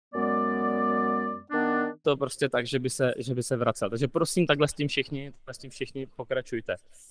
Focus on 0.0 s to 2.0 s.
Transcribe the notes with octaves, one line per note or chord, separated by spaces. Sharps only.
F#2 G#3 B3 D5
D#3 B3 D4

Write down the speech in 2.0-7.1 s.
to prostě tak, že by, se, že by se vracel. Takže prosím, takhle s tím všichni, takhle s tím všichni pokračujte.